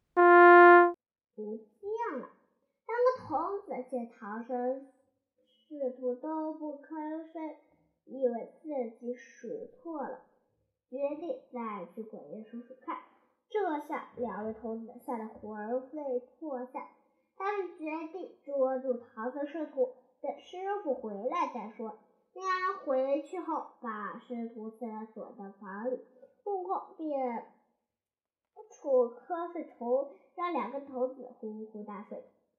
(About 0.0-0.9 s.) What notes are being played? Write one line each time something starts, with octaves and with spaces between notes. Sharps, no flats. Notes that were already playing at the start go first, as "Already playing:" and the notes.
F4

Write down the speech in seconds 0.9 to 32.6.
不见了。三个童子见唐僧师徒都不吭声，以为自己数错了，决定再去果园数数看。这下两位童子吓得魂飞魄散，他们决定捉住唐僧师徒，等师傅回来再说。两人回去后，把师徒四人锁在房里。悟空便处瞌睡虫，让两个童子呼呼大睡，